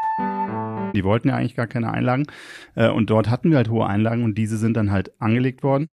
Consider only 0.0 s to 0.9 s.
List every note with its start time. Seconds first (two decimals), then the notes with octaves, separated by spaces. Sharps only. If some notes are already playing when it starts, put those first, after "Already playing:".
Already playing: A5
0.18 G3 B3
0.47 A2 A5
0.77 G3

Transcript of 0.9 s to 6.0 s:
Die wollten ja eigentlich gar keine Einlagen. Äh, und dort hatten wir halt hohe Einlagen und diese sind dann halt angelegt worden.